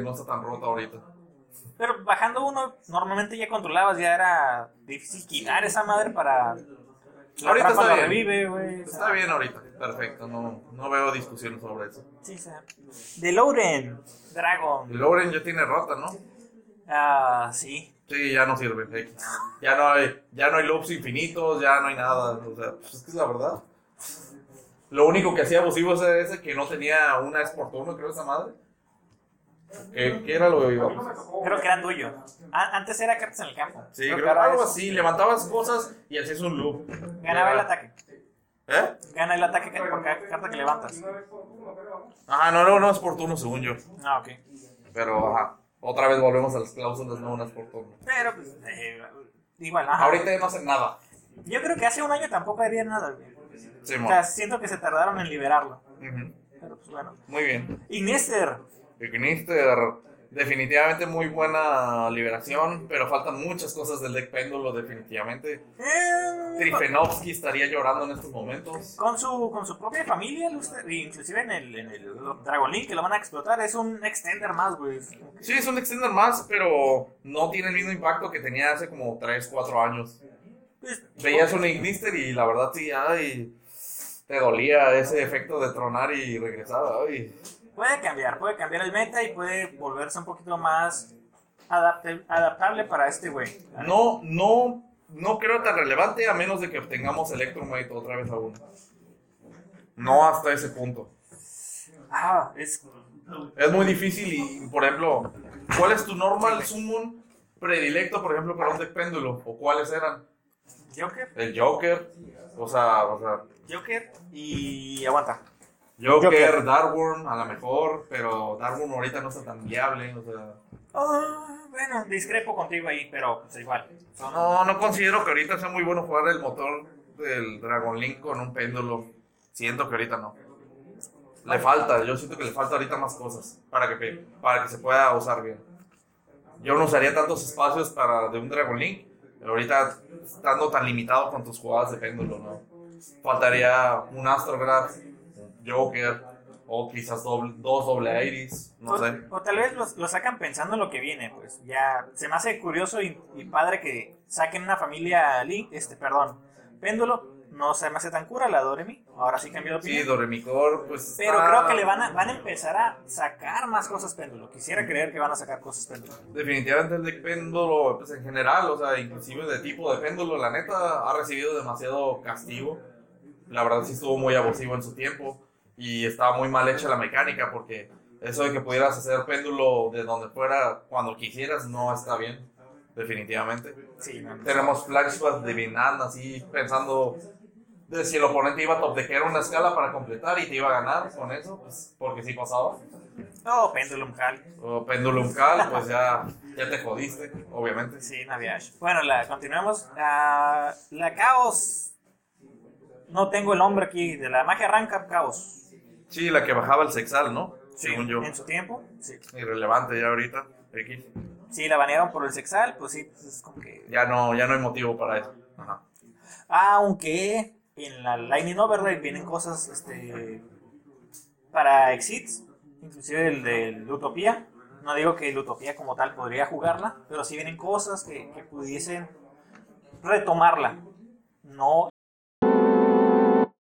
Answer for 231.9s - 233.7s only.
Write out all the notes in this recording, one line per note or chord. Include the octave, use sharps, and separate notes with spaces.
G3 A3 B3 C4 F#4 A4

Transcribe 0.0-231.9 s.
no está tan rota ahorita. Pero bajando uno, normalmente ya controlabas, ya era difícil quitar esa madre para. La Ahorita está bien. revive, sea, Está bien ahorita, perfecto, no, no veo discusiones sobre eso. Sí, sí. De Loren, Dragon. Y Lauren ya tiene rota, ¿no? Ah, sí. Sí, ya no sirve. Ya no hay, ya no hay loops infinitos, ya no hay nada. O sea, pues es que es la verdad. Lo único que hacía abusivo es ese que no tenía una es por turno, creo, esa madre. ¿Qué, qué era lo que íbamos? Creo que era tuyo. A- antes era cartas en el campo. Sí, Creo que ahora algo así. Levantabas cosas y hacías un loop. Ganaba el ataque. ¿Eh? Gana el ataque por cada carta que levantas. Ajá, no, no, no es por turno, según yo. Ah, ok. Pero, ajá. Otra vez volvemos a las cláusulas, no unas por turno. Pero, pues, eh, igual, ajá. Ahorita ya no hacen nada. Yo creo que hace un año tampoco haría nada, güey. Sí, O sea, siento que se tardaron en liberarlo. Ujú. Pero, pues, bueno. Muy bien. Inester. Ignister, definitivamente muy buena liberación, pero faltan muchas cosas del deck péndulo, definitivamente. Eh, Trifenovsky estaría llorando en estos momentos. con su, con su propia familia, inclusive en el, en el Dragon Link, que lo van a explotar, es un extender más, güey. Sí, es un extender más, pero no tiene el mismo impacto que tenía hace como 3, 4 años. Pues, Veías un Ignister y la verdad sí, ay, te dolía ese efecto de tronar y regresar, ay. Puede cambiar, puede cambiar el meta y puede volverse un poquito más adaptable para este güey. No, no, no creo tan relevante a menos de que obtengamos Electromite otra vez aún. No hasta ese punto. Ah, es Es muy difícil y, por ejemplo, ¿cuál es tu normal summon predilecto, por ejemplo, para un deck péndulo? ¿O cuáles eran? Joker, El Joker, o sea, o sea, Joker y aguanta. Joker, Joker. Darkworm, a lo mejor, pero Darkworm ahorita no está tan viable, o sea... Ah, bueno, discrepo contigo ahí, pero pues igual. Son- No, no considero que ahorita sea muy bueno jugar el motor del Dragon Link con un péndulo. Siento que ahorita no. Le falta, yo siento que le falta ahorita más cosas para que, para que se pueda usar bien. Yo no usaría tantos espacios para de un Dragon Link, ahorita estando tan limitado con tus jugadas de péndulo, ¿no? Faltaría un Astrograph, un Joker, o quizás doble- dos doble Iris, no o, sé. o tal vez los- lo sacan pensando en lo que viene, pues ya se me hace curioso y, y padre que saquen una familia Link, este, perdón, péndulo, no se me hace tan cura la Doremi, ahora sí cambió de Sí, opinión. Doremicor, pues. pero está- creo que le van a, van a empezar a sacar más cosas péndulo. Quisiera creer que van a sacar cosas péndulo. Definitivamente el deck péndulo, pues en general, o sea, inclusive de tipo de péndulo, la neta ha recibido demasiado castigo. La verdad sí estuvo muy abusivo en su tiempo y estaba muy mal hecha la mecánica porque eso de que pudieras hacer péndulo de donde fuera cuando quisieras no está bien, definitivamente. Sí. Tenemos flashbacks de así pensando de si el oponente iba a top decker una escala para completar y te iba a ganar con eso, pues porque sí pasaba. Oh, Pendulum Hall. O Pendulum Cal, pues ya, ya te jodiste, obviamente. Sí, Naviash. Bueno, la, continuemos. La, la Caos. No tengo el nombre aquí. De la magia arranca Caos. Sí, la que bajaba el sexal, ¿no? Según yo. En su tiempo. Sí. Irrelevante ya ahorita. X. Sí, la banearon por el sexal. Pues sí, pues es como que. Ya no, ya no hay motivo para eso. Ajá. Aunque en la Lightning Overdrive vienen cosas este, para exits. Inclusive el de Utopía. No digo que Utopía como tal podría jugarla. Pero sí vienen cosas que, pudiesen retomarla. No,